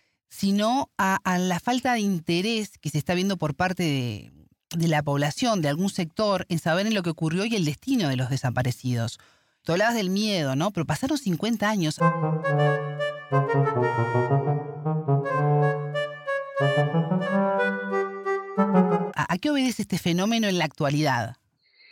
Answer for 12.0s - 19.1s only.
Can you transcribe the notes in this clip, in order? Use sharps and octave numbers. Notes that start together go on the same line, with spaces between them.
E3 C5
D#3
D3 C#5
D5
C#5
D5
C#3 C5
A#4
C#3
A4
B2
A#4
A#2
B2
C#3
D3
D#3
C#3
C#5
D3 C5
C#5
D5
C#5
C#5
C#3 D5
D3
E3
F#3
D5
G3 C#5
B4
G4
G4
G3 A4
F#3 G#4
F3 G#4